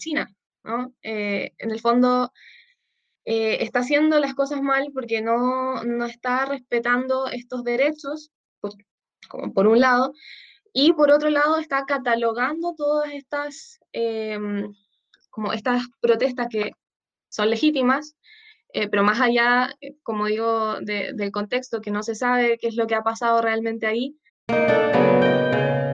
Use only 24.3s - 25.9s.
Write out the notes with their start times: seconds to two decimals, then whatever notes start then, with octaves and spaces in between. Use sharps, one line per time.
24.49 A#3 D#4
24.68 D4 A4
24.93 C#3 F#3 A#3 B3
25.22 D#5 G5
25.52 C#3